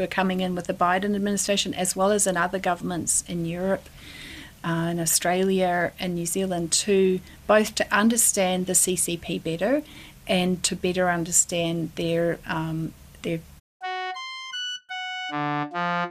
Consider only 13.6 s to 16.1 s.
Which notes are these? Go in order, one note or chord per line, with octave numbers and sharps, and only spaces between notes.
F#4
C6
F#6
F#5
D3
F3